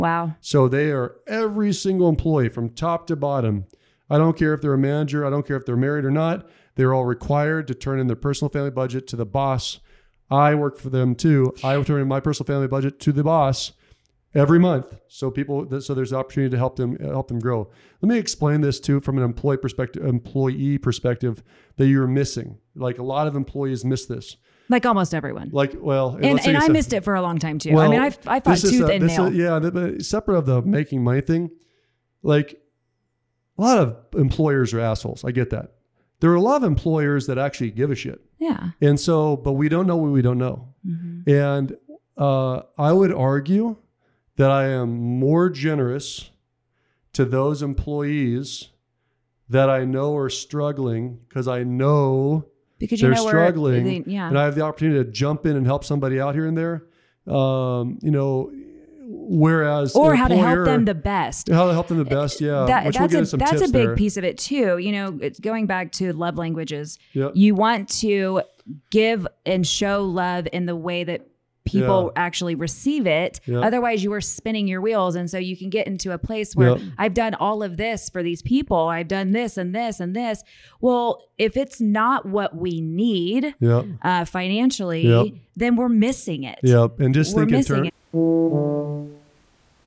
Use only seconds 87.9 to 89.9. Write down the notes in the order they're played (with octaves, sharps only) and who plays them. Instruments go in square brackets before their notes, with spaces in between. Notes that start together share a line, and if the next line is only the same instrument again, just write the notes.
[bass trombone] E3
D3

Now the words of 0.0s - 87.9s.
Wow. So they are every single employee from top to bottom. I don't care if they're a manager, I don't care if they're married or not. They're all required to turn in their personal family budget to the boss I work for them too. I return my personal family budget to the boss every month, so people so there's the opportunity to help them help them grow. Let me explain this too from an employee perspective, employee perspective that you're missing. Like a lot of employees miss this. Like almost everyone. Like well, and, and I missed it for a long time too. Well, I mean, I I fought tooth a, and nail. Yeah, but separate of the making money thing, like a lot of employers are assholes. I get that there are a lot of employers that actually give a shit. Yeah. And so, but we don't know what we don't know. Mm-hmm. And uh, I would argue that I am more generous to those employees that I know are struggling because I know because they're know struggling, they, yeah. and I have the opportunity to jump in and help somebody out here and there. Um, you know, Whereas, or how to help them the best. How to help them the best, yeah. That, that's a that's a big there. piece of it too. You know, it's going back to love languages. Yep. You want to give and show love in the way that people yeah. actually receive it. Yep. Otherwise, you are spinning your wheels. And so you can get into a place where yep. I've done all of this for these people. I've done this and this and this. Well, if it's not what we need uh, financially, then we're missing it. Yep. And just we're think missing turn, it.